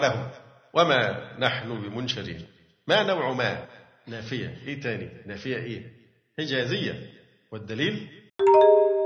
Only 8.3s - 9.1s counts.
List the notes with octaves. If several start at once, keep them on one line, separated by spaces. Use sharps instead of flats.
G4
A#5
D#5
G#4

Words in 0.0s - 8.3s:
لهم. وما نحن بمنشرين. ما نوع ما؟ نافية. إيه تاني؟ نافية إيه؟ حجازية. والدليل؟